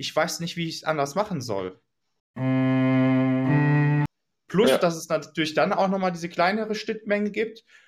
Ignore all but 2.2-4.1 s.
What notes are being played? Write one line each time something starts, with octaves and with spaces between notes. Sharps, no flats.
C3
D3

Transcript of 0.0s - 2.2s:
Ich weiß nicht, wie ich es anders machen soll.